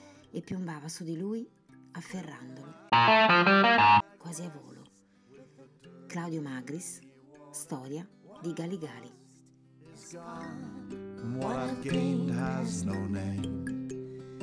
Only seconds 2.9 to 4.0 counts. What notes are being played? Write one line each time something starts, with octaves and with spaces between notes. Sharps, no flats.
A#2
A3
F3
G3
A#3
G#2